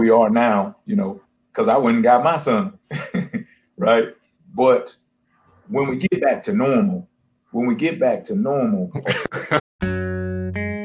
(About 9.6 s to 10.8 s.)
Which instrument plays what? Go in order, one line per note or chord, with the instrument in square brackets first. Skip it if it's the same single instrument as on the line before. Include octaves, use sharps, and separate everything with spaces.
[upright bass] F#2 [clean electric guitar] F#3
[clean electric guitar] G#3